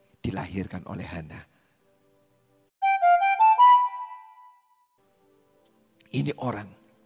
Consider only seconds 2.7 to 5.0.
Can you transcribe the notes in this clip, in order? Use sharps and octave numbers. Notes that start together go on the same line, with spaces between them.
G5
F5
G5
A5
B5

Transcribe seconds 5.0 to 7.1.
Ini orang